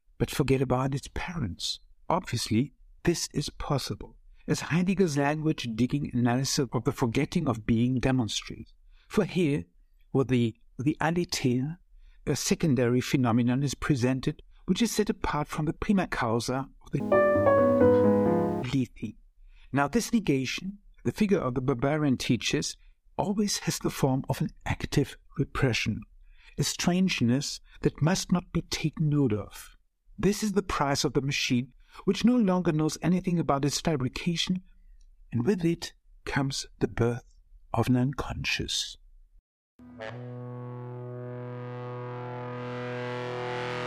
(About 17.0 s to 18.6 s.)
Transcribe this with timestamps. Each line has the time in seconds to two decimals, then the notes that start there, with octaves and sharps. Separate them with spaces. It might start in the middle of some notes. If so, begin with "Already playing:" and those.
Already playing: G#2 G#3 B3
17.12 F#4 D5
17.35 G#2
17.46 C#5
17.58 B3
17.80 G#2 B4
18.04 G#3
18.26 F3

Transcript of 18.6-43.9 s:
lethe. Now this negation, the figure of the barbarian teaches, always has the form of an active repression, a strangeness that must not be taken note of. This is the price of the machine, which no longer knows anything about its fabrication, and with it comes the birth of an unconscious.